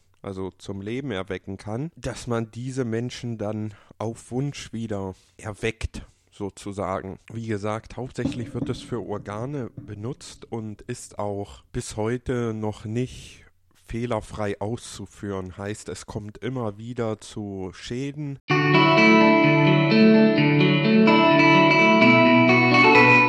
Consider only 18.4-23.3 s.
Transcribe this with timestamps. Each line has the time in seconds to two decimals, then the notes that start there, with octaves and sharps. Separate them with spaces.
18.50 D3 F#4
18.74 F#3 E4
18.97 A3 E4
19.21 D4
19.44 D3
19.67 F#3
19.91 A3
20.14 D4
20.38 D3
20.61 F#3
20.85 A3
21.07 D4 E4
21.31 D3
21.39 E4
21.55 F#3
21.71 E4
21.79 A3
22.01 B2 E4
22.25 B2
22.49 B3 F#4
22.71 D4 F#4
22.84 A4
22.95 B2 B4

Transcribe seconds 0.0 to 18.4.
also zum Leben erwecken kann, dass man diese Menschen dann auf Wunsch wieder erweckt sozusagen. Wie gesagt, hauptsächlich wird es für Organe benutzt und ist auch bis heute noch nicht fehlerfrei auszuführen. Heißt, es kommt immer wieder zu Schäden.